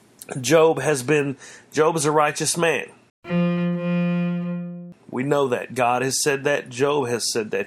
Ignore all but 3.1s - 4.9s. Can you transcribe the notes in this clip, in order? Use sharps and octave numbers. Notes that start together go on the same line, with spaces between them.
F3
F3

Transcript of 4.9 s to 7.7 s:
We know that. God has said that. Job has said that.